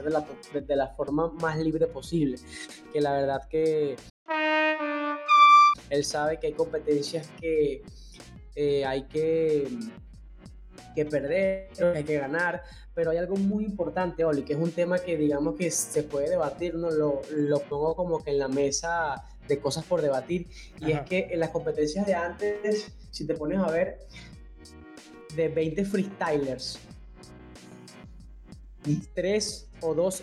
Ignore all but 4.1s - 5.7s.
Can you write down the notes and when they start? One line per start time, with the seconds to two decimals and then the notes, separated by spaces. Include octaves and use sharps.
4.27 D#4
4.79 D4
5.27 D6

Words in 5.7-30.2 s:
él sabe que hay competencias que eh, hay que que perder, hay que ganar, pero hay algo muy importante, Oli, que es un tema que digamos que se puede debatir, ¿no? lo, lo pongo como que en la mesa de cosas por debatir, y es que en las competencias de antes, si te pones a ver, de 20 freestylers, tres o dos